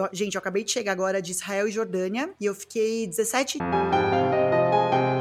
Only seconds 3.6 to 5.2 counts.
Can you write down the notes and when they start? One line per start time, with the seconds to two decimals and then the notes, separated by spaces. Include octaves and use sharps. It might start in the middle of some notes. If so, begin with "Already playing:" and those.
Already playing: F2
3.72 G3 G#5
3.92 G#2 G5
4.12 C3 F5
4.32 C3 D#5
4.52 F3 D#5
4.72 G#3 G#5
4.92 C3 G5